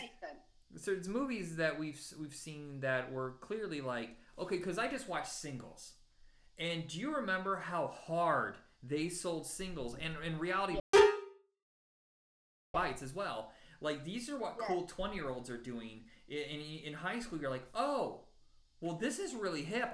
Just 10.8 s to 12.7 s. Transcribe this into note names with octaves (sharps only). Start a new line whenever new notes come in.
G4 G#4 A#4 A5